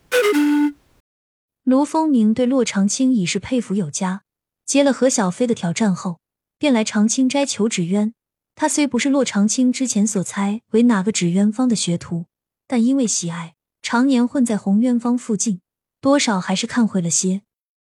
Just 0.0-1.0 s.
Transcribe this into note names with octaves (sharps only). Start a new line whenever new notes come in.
B4
G#4
D4